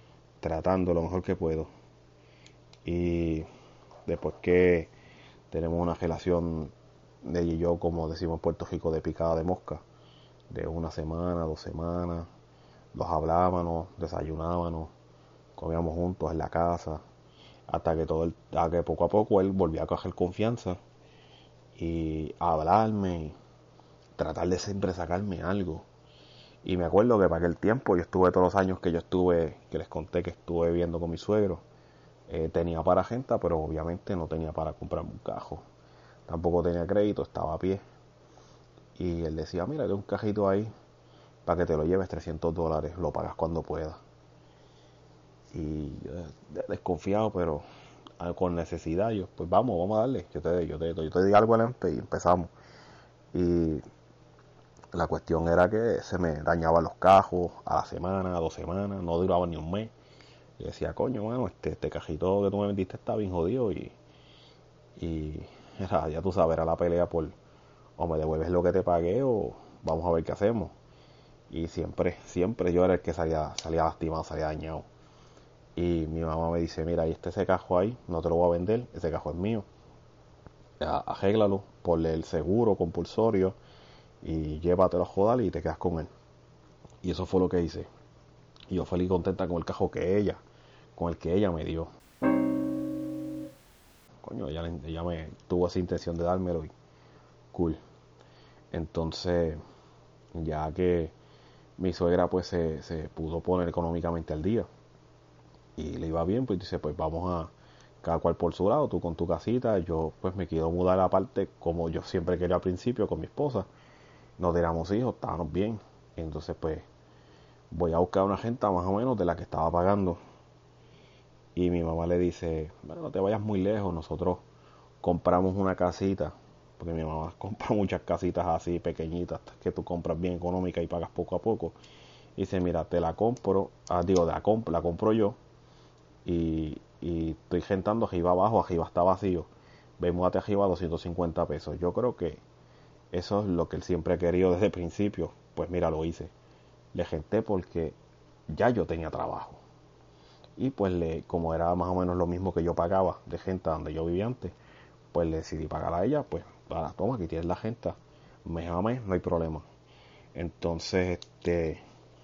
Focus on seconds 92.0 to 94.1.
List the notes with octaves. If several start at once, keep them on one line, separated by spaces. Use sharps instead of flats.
C2 C3 C4 D#4 C5 C#5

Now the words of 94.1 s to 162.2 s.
Coño, ella, ella me tuvo esa intención de dármelo y Entonces, ya que mi suegra pues se, se pudo poner económicamente al día y le iba bien, pues dice, pues vamos a cada cual por su lado, tú con tu casita, yo pues me quiero mudar aparte como yo siempre quería al principio con mi esposa. No teníamos hijos, estábamos bien, entonces pues voy a buscar una gente más o menos de la que estaba pagando. Y mi mamá le dice, bueno, no te vayas muy lejos, nosotros compramos una casita, porque mi mamá compra muchas casitas así pequeñitas que tú compras bien económica y pagas poco a poco. Y dice, mira, te la compro, ah, digo, la, comp la compro yo y, y estoy gentando arriba abajo, arriba está vacío. Vemos a arriba 250 pesos. Yo creo que eso es lo que él siempre ha querido desde el principio pues mira, lo hice. Le genté porque ya yo tenía trabajo. Y pues le, como era más o menos lo mismo que yo pagaba de gente donde yo vivía antes, pues le decidí pagar a ella, pues para toma, aquí tienes la gente, mes a mes, no hay problema. Entonces, este,